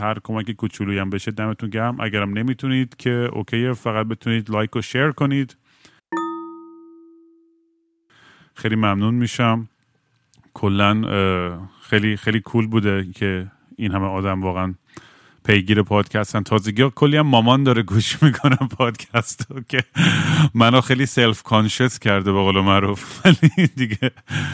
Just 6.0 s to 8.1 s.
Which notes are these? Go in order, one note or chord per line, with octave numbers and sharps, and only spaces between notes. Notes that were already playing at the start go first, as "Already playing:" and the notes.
E4 D#6